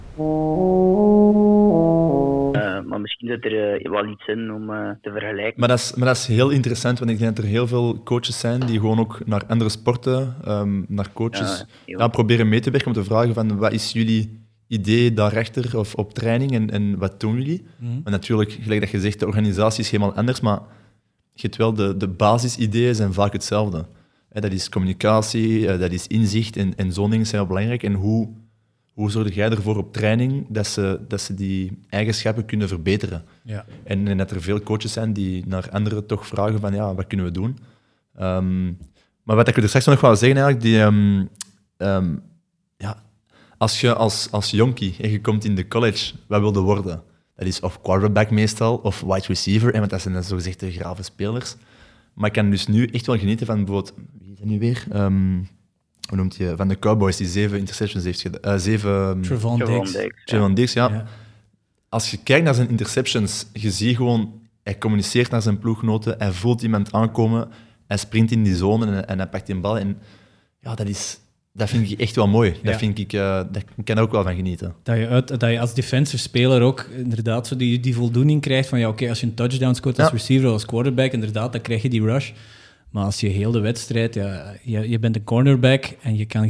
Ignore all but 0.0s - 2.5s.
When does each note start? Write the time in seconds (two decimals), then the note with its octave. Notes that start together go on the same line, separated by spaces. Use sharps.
0.18 D#3
0.56 F#3
0.95 G#3
1.33 G#3
1.71 E3
2.09 C#3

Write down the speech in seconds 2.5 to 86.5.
Uh, maar misschien zit er uh, wel iets in om te vergelijken. Maar dat, is, maar dat is heel interessant, want ik denk dat er heel veel coaches zijn die gewoon ook naar andere sporten, um, naar coaches, ja, proberen mee te werken om te vragen van wat is jullie idee daarachter of op training en, en wat doen jullie? Mm Maar natuurlijk, gelijk dat je zegt, de organisatie is helemaal anders, maar je hebt wel de, de basisideeën zijn vaak hetzelfde dat is communicatie, eh, dat is inzicht en, en zo'n dingen zijn wel belangrijk. En hoe, hoe zorg jij ervoor op training dat ze, dat ze die eigenschappen kunnen verbeteren? Ja. En, en dat er veel coaches zijn die naar anderen toch vragen van ja, wat kunnen we doen? Um, maar wat ik er straks nog wel zeggen eigenlijk, die, um, um, ja, als je als, als jonkie en je komt in de college, wat wilde worden? Dat is of quarterback meestal, of wide receiver, en want dat zijn dan zogezegd grave spelers. Maar ik kan dus nu echt wel genieten van bijvoorbeeld, wie is dat nu weer? Um, hoe noemt je? Van de Cowboys die zeven interceptions heeft gedaan. Uh, zeven. Um, Trevon Diggs. Trevon Diggs, ja. ja. Als je kijkt naar zijn interceptions, je ziet gewoon, hij communiceert naar zijn ploeggenoten, hij voelt iemand aankomen, hij sprint in die zone en, en hij pakt die bal. En ja, dat is, dat vind ik echt wel mooi. Dat, vind ik, uh, dat ik kan er ook wel van genieten. Dat je, uit, dat je als defensive speler ook inderdaad zo die, die voldoening krijgt van ja, oké, als je een touchdown scoort als receiver of als quarterback, inderdaad, dan krijg je die rush. Maar als je heel de wedstrijd, ja, je, je bent een cornerback en je kan